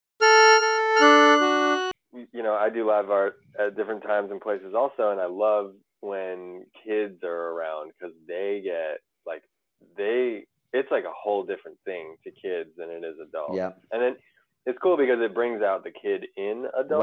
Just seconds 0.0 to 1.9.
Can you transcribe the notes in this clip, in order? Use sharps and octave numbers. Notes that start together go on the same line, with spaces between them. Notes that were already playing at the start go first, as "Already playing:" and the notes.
A4 F6
A4
F6
D4 F#6
F#4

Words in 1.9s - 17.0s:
you know I do live art at different times and places also, and I love when kids are around because they get it's like a whole different thing to kids than it is adults. yeah, And then it's cool because it brings out the kid in adults.